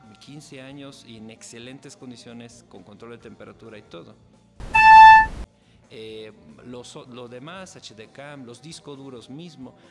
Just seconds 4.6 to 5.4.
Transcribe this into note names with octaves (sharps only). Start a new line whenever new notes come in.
A5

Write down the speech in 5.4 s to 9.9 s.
Eh, los, lo demás, HDCAM, los discos duros mismo,